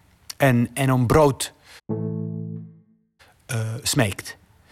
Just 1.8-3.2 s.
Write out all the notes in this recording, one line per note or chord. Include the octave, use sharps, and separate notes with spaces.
A2 E3 A3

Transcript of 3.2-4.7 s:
uh, smeekt.